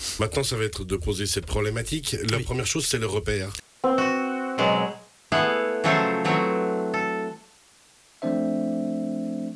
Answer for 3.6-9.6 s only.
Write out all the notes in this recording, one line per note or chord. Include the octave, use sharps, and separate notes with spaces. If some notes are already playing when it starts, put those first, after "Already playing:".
C4
F#4
B2 F#3 G#3
A3 B3 E4 G#4 F5 F#5
C#3 F3 F#3 A3 A4 C5
E3 F#3 A3 C4
A4
F3 A3 C4 D4 C5 E5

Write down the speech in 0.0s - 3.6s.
Maintenant, ça va être de poser cette problématique. La Oui. première chose, c'est le repère.